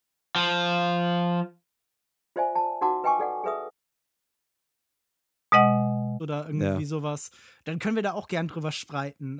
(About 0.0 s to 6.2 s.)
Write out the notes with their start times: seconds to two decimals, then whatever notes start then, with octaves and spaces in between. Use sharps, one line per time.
0.36 F3
2.36 F4 C5 D5 E5 G#5
2.55 A5
2.81 D#4 F#4 A#4 F#5 A5 D6
3.04 B4 D#5 G5 G#5 C#6 D6
3.19 A4 D5 F#5
3.44 G#4 A4 B4 E5 D#6
5.52 B2 G#3 D#5 F#5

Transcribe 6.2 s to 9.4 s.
oder irgendwie ja. sowas, dann können wir da auch gern drüber streiten,